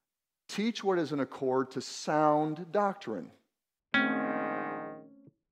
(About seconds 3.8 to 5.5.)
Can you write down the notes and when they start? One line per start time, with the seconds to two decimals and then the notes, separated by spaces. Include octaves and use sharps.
3.94 A#1 G#2 D#3 A3 C4 C#4 G5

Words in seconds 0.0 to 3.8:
Teach what is in accord to sound doctrine.